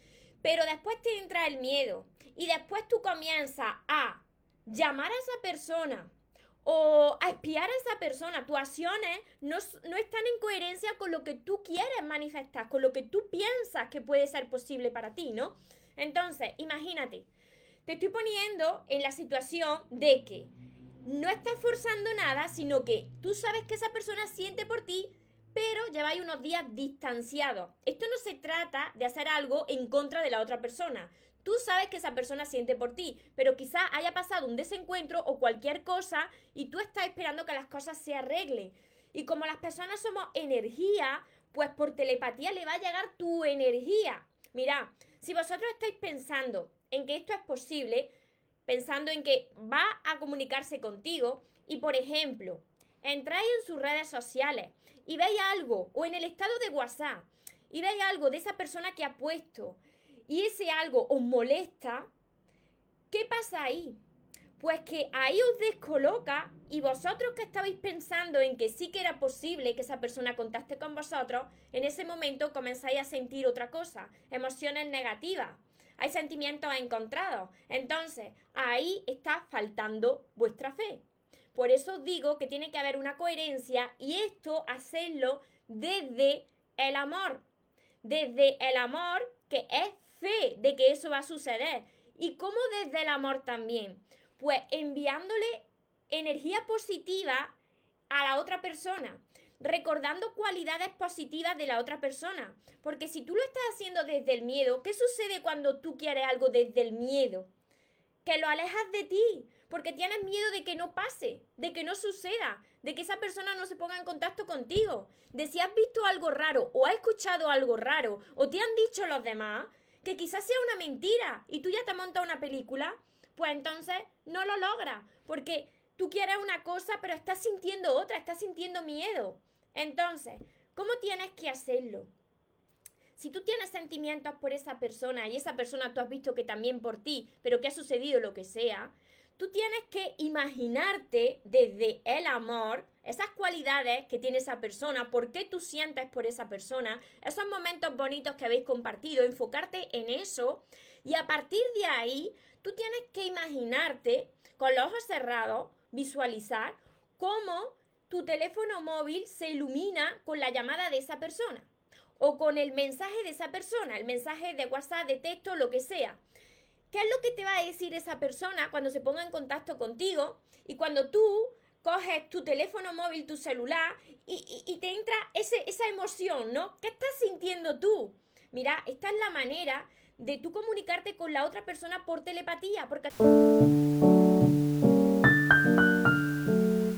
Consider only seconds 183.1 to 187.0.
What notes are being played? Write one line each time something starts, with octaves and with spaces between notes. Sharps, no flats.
A3 D4
D3
F#3 A3 D4
D3
G3 A#3 C#4
D3 A6
G6
F#3 A#3 D4
F#6
D3 F6
F#3 A3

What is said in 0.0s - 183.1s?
pero después te entra el miedo y después tú comienzas a llamar a esa persona o a espiar a esa persona, tus acciones no, no, están en coherencia con lo que tú quieres manifestar, con lo que tú piensas que puede ser posible para ti, ¿no? Entonces, imagínate, te estoy poniendo en la situación de que no estás forzando nada, sino que tú sabes que esa persona siente por ti, pero lleváis unos días distanciados. Esto no se trata de hacer algo en contra de la otra persona. Tú sabes que esa persona siente por ti, pero quizá haya pasado un desencuentro o cualquier cosa y tú estás esperando que las cosas se arreglen. Y como las personas somos energía, pues por telepatía le va a llegar tu energía. Mira, si vosotros estáis pensando en que esto es posible, pensando en que va a comunicarse contigo y, por ejemplo, entráis en sus redes sociales y veis algo, o en el estado de WhatsApp, y veis algo de esa persona que ha puesto, y ese algo os molesta, ¿qué pasa ahí? Pues que ahí os descoloca y vosotros que estabais pensando en que sí que era posible que esa persona contacte con vosotros, en ese momento comenzáis a sentir otra cosa, emociones negativas. Hay sentimientos encontrados. Entonces, ahí está faltando vuestra fe. Por eso digo que tiene que haber una coherencia y esto hacerlo desde el amor. Desde el amor que es fe de que eso va a suceder. ¿Y cómo desde el amor también? Pues enviándole energía positiva a la otra persona, recordando cualidades positivas de la otra persona. Porque si tú lo estás haciendo desde el miedo, ¿qué sucede cuando tú quieres algo desde el miedo? Que lo alejas de ti, porque tienes miedo de que no pase, de que no suceda, de que esa persona no se ponga en contacto contigo, de si has visto algo raro o has escuchado algo raro o te han dicho los demás que quizás sea una mentira y tú ya te montas una película, pues entonces no lo logras, porque tú quieres una cosa pero estás sintiendo otra, estás sintiendo miedo. Entonces, ¿cómo tienes que hacerlo? Si tú tienes sentimientos por esa persona y esa persona tú has visto que también por ti, pero que ha sucedido lo que sea, tú tienes que imaginarte desde el amor esas cualidades que tiene esa persona, por qué tú sientes por esa persona, esos momentos bonitos que habéis compartido, enfocarte en eso y a partir de ahí tú tienes que imaginarte con los ojos cerrados, visualizar cómo tu teléfono móvil se ilumina con la llamada de esa persona o con el mensaje de esa persona, el mensaje de WhatsApp, de texto, lo que sea. ¿Qué es lo que te va a decir esa persona cuando se ponga en contacto contigo? Y cuando tú coges tu teléfono móvil, tu celular, y, te entra esa emoción, ¿no? ¿Qué estás sintiendo tú? Mira, esta es la manera de tú comunicarte con la otra persona por telepatía, porque